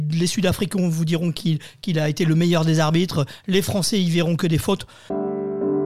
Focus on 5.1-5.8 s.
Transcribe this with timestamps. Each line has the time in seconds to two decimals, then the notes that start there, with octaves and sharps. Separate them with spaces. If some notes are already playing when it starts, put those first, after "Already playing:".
Already playing: D2 D3 G3 E5
5.61 D3 G3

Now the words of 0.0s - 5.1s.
Les Sud-Africains vous diront qu'il a été le meilleur des arbitres. Les Français y verront que des fautes.